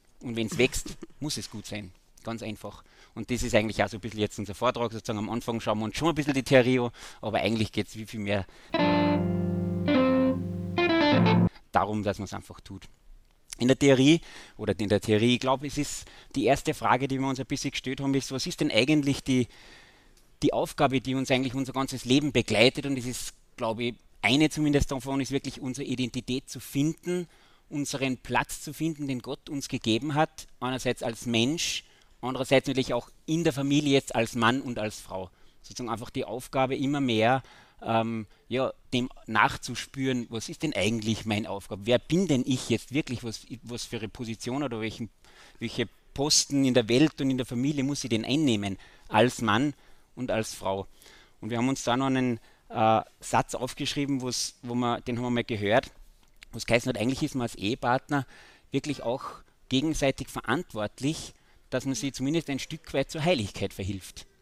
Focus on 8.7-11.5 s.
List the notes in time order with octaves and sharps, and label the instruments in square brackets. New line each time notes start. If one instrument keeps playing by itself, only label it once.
[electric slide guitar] E4
G2 F3 D4
D4
C4
F4
E4
D4
A2 C4
F3
A4